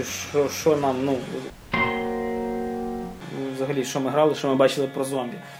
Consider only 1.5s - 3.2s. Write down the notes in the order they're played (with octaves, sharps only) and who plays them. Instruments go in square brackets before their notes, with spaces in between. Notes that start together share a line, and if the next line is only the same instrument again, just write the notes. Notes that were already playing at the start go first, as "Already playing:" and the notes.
[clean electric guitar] F#3 A#3 C4 C6